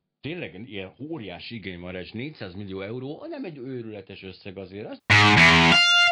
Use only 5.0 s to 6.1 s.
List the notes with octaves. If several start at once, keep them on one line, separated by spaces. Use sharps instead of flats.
G#2
E2
F5